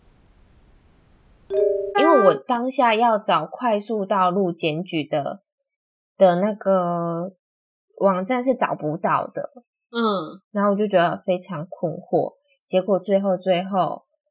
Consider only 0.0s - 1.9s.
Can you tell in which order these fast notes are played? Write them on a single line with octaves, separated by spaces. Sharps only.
G4 D#5 G#4 D5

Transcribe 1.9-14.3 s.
因为我当下要找快速道路检举的的那个网站是找不到的，嗯，然后我就觉得非常困惑。结果最后最后，